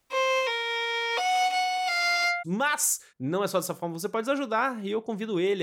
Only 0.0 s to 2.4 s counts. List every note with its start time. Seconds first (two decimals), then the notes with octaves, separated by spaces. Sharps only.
0.12 C5
0.47 A#4
1.17 F#5
1.53 F#5
1.88 F5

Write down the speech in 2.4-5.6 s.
Mas não é só dessa forma que você pode nos ajudar, e eu convido ele